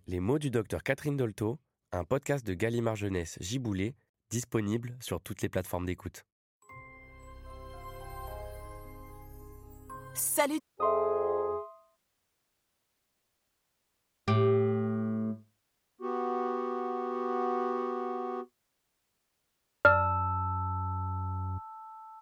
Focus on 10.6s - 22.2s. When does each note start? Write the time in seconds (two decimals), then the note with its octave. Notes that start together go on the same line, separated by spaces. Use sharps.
10.80 F2 G#4 E5 C6 D#6
14.28 A2 G4
16.01 B3 F#4 G4
19.85 F#2 D5 A5 E6 F6